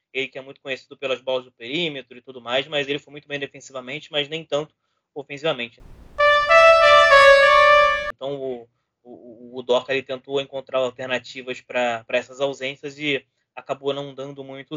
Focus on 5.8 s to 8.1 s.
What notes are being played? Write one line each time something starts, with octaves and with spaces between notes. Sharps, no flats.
D5
E5
D5
C#5
D5